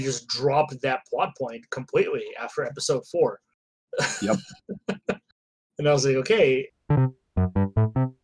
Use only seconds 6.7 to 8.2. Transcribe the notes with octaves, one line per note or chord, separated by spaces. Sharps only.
D3
C3
F#2
G2
A2
C3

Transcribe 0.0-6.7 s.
just dropped that plot point completely after episode four. Yep. and i was like okay.